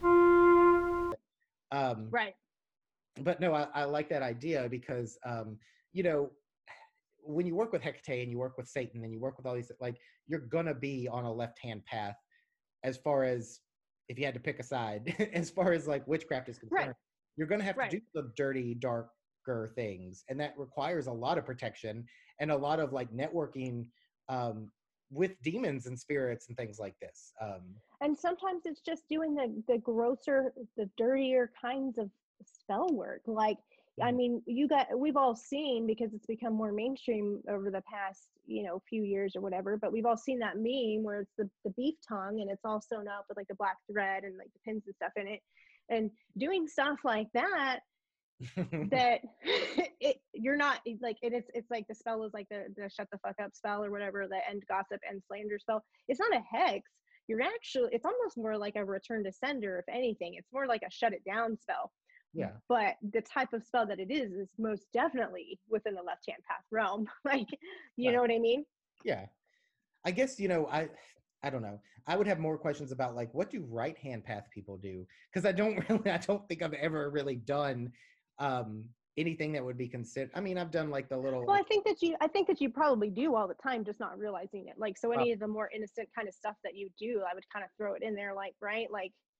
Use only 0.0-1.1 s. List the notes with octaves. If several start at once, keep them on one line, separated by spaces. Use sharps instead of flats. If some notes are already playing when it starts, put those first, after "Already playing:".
F4